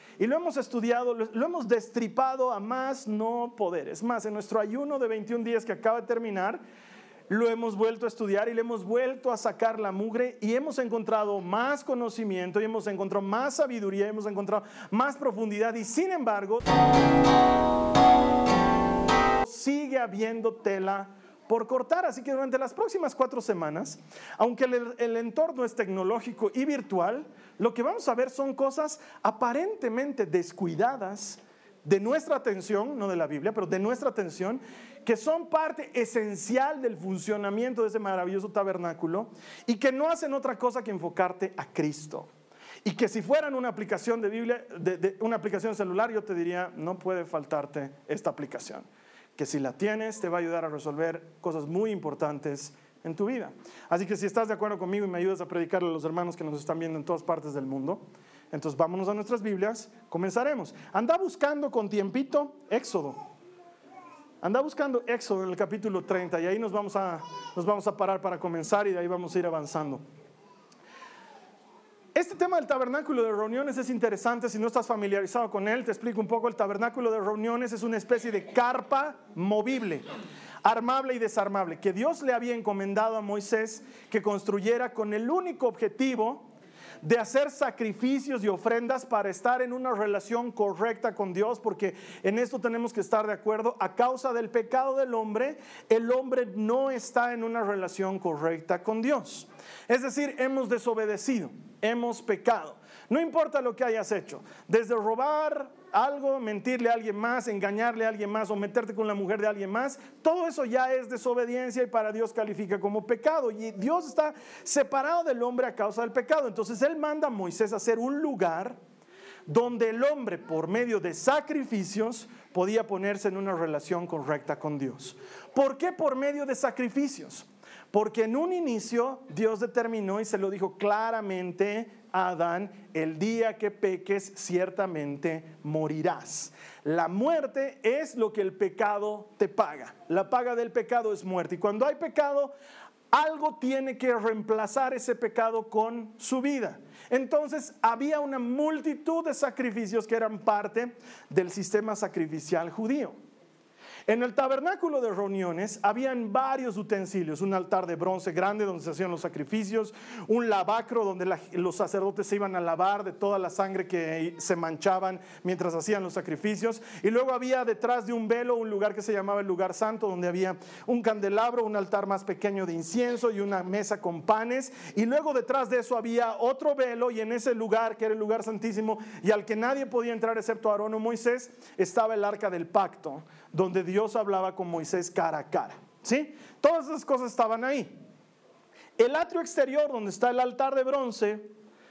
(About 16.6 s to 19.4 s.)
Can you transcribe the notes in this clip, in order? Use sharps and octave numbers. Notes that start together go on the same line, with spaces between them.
D3 F3 F#3 B3 C#4 D#4
C#3 E3 G4 G#4
G#3 D#4 E4 F#4 G#4
B3 C#4 D4 E4 F#4 G#4
F3 G3 A3
A3 C4 D#4 G4 B4 D#5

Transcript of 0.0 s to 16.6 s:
Y lo hemos estudiado, lo hemos destripado a más no poder. Es más, en nuestro ayuno de 21 días que acaba de terminar, lo hemos vuelto a estudiar y le hemos vuelto a sacar la mugre y hemos encontrado más conocimiento y hemos encontrado más sabiduría, hemos encontrado más profundidad y sin embargo